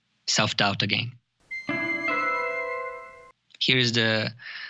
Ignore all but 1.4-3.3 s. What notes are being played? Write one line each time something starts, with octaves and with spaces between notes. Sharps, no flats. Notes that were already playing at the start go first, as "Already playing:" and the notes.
C7
D4 E4
B4 C5 E5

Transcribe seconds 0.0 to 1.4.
self doubt again.